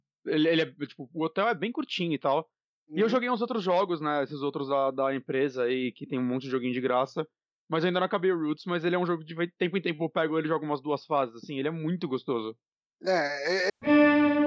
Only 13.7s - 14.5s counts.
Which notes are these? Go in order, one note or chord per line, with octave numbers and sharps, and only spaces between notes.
D4